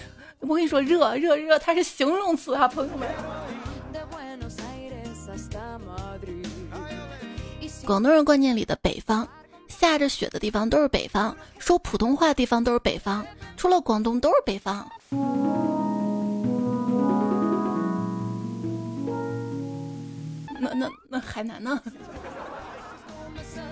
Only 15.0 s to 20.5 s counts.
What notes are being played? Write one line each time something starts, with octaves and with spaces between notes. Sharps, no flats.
B2 C#4
B3
G#3 C#4
D#4
B2 E4
D#4
G#3
G#3
G#3
B2 B3
B3
B2
A#3
G#3 B3
C#4
G#3 F#4
G#4
G#3 F#4
E4
G#3 F#4
F#4
F#3 E4
A#2
A#2
A#3
A#2 E4
A#3
C#4
A#2 A#4
A#2
D#3 C#4
D#3
A#3
D#3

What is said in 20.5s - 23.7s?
那那那海南呢？